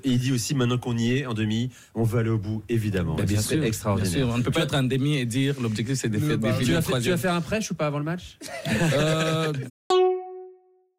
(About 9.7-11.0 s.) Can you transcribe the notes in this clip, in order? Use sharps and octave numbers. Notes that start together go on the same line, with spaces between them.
F#4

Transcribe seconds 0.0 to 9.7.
Et il dit aussi maintenant qu'on y est en demi, on veut aller au bout, évidemment. Ben, bien sûr, extraordinaire. bien sûr. On ne peut pas être en demi et dire l'objectif c'est de Le faire des Tu finales vas, faire, tu vas faire un prêche ou pas avant le match? Euh,